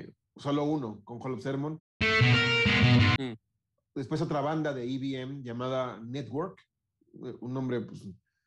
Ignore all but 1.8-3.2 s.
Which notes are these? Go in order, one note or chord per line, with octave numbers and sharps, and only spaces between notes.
A3
B2
A#4
G#3 B3
B2
G#2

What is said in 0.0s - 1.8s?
Eh, solo uno, con Hall of Sermon.